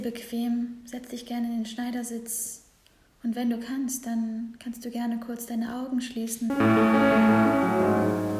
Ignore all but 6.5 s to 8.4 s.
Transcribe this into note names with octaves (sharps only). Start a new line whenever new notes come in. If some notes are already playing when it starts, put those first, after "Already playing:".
Already playing: C#4
A2
A3
C#4
A3
A2
C#4
F#3
G#2
G#2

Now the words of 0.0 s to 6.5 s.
bequem, setz dich gerne in den Schneidersitz und wenn du kannst, dann kannst du gerne kurz deine Augen schließen